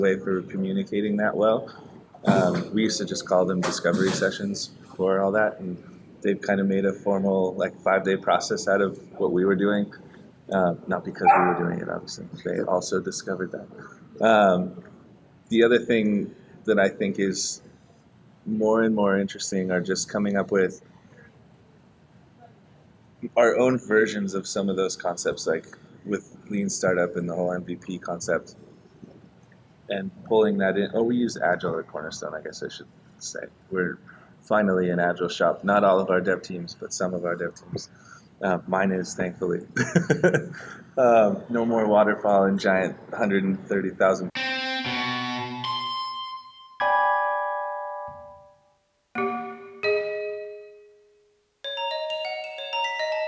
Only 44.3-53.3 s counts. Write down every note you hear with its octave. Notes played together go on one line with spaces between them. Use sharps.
C4
B2
C6
D5 G5 G#5 B5 D6 G#6
A#3 G4
G#4 D#5
C#5
A#5
D#5
F7
F#5
E7
C#5
A#5
B6
D#5
A5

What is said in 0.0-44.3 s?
way for communicating that well. Um, we used to just call them discovery sessions for all that, and they've kind of made a formal like five-day process out of what we were doing. Uh, not because we were doing it, obviously. They also discovered that. Um, the other thing that I think is more and more interesting are just coming up with our own versions of some of those concepts, like with Lean Startup and the whole MVP concept, and pulling that in. Oh, we use Agile at Cornerstone, I guess I should say. We're finally an Agile shop. Not all of our dev teams, but some of our dev teams. Uh, mine is, thankfully. um, no more waterfall and giant 130,000